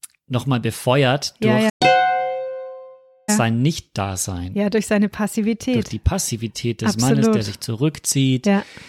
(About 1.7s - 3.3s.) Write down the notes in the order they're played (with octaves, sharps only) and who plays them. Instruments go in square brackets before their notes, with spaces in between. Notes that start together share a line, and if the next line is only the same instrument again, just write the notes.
[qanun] C5 F#5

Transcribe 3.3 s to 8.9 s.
sein Nicht-Dasein. Ja, durch seine Passivität. Durch die Passivität des Absolut. Mannes, der sich zurückzieht, ja.